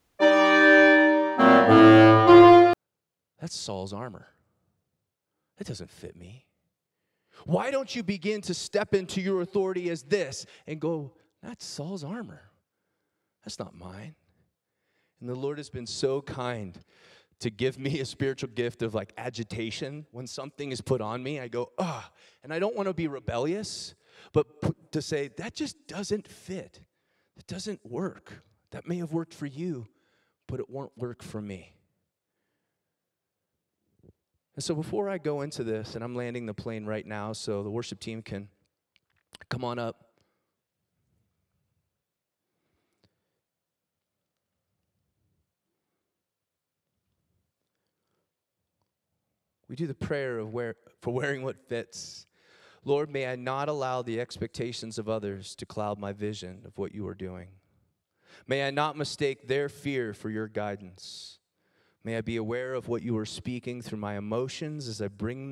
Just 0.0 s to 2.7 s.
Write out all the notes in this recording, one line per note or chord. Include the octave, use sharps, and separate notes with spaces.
G3 D#4 D5
A#2 F#3 G3 A3 A#3 C4
A2
F4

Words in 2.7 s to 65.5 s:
that's Saul's armor. That doesn't fit me. Why don't you begin to step into your authority as this and go, that's Saul's armor. That's not mine. And the Lord has been so kind to give me a spiritual gift of like agitation. When something is put on me, I go, ah. And I don't want to be rebellious, but to say, that just doesn't fit. It doesn't work. That may have worked for you, but it won't work for me. And so before I go into this, and I'm landing the plane right now, so the worship team can come on up. We do the prayer of wear, for wearing what fits. Lord, may I not allow the expectations of others to cloud my vision of what you are doing. May I not mistake their fear for your guidance. May I be aware of what you are speaking through my emotions as I bring